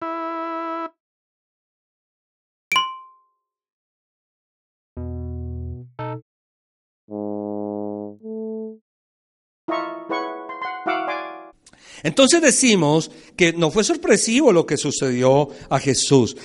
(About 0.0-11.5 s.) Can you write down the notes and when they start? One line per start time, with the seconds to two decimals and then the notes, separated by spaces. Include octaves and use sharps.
0.02 E4
2.72 C6 D7
4.97 E2 B2
5.99 B2 D#4 A4
7.11 G#2
8.23 A3
9.68 E4 F4 D#5 E5 A#5 C#6
10.09 E4 G#4 B4 C#5 F#5 C#6
10.49 C6
10.62 F#5 C6
10.86 E4 F#4 F5 F#5 D6 E6
11.07 D5 G#5 C6 D6